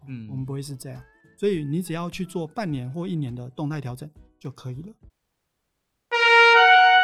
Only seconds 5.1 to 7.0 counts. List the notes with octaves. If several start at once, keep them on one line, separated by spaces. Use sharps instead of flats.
A#4
F#5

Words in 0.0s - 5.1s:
嗯，我们不会是这样。所以你只要去做半年或一年的动态调整就可以了。